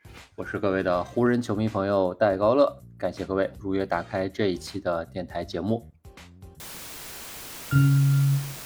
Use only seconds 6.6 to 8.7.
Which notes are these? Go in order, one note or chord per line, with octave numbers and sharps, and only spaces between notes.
C#3 F6